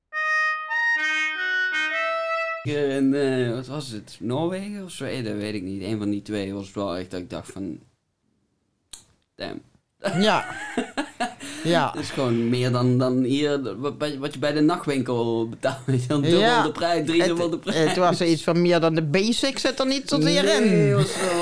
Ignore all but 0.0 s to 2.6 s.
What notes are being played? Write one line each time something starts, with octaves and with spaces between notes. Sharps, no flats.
D#5
A#5
D#4
F#4
D#4
E5